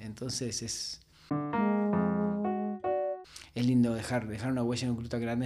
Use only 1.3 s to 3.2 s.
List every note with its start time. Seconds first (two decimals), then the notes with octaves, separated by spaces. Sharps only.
1.31 D3
1.53 G#3 A#3
1.93 F2
2.44 F#4
2.84 F#4 D5